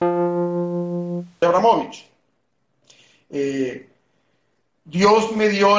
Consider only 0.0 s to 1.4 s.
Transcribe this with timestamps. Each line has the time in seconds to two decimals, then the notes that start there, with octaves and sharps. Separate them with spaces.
0.02 F3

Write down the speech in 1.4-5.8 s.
Abramovich. Eh, Dios me dio